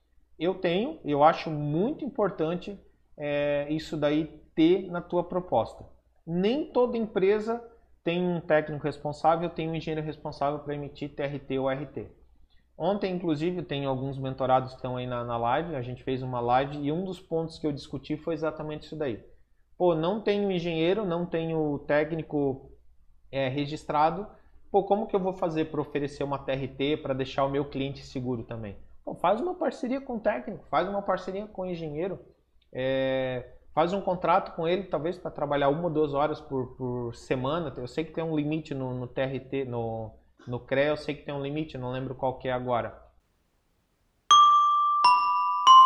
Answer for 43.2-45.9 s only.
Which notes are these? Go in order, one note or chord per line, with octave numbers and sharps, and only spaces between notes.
D6
B5
C6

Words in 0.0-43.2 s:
Eu tenho, eu acho muito importante é, isso daí ter na tua proposta. Nem toda empresa tem um técnico responsável, tem um engenheiro responsável para emitir TRT ou RT. Ontem, inclusive, tem alguns mentorados que estão aí na, na live, a gente fez uma live e um dos pontos que eu discuti foi exatamente isso daí. Pô, não tenho engenheiro, não tenho técnico é, registrado, Pô, como que eu vou fazer para oferecer uma TRT para deixar o meu cliente seguro também? Pô, faz uma parceria com o técnico, faz uma parceria com o engenheiro. É, faz um contrato com ele, talvez para trabalhar uma ou duas horas por, por semana. Eu sei que tem um limite no, no TRT, no, no CRE, eu sei que tem um limite, não lembro qual que é agora.